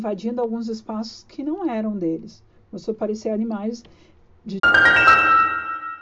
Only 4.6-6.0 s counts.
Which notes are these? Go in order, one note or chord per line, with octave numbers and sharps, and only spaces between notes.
F6
G6
A#6
E7
E6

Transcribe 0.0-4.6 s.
invadindo alguns espaços que não eram deles. Começou a aparecer animais de